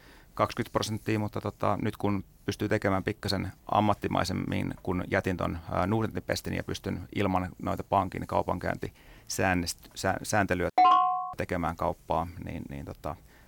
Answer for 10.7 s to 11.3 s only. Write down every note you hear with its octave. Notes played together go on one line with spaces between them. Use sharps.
F#5
C6
C#6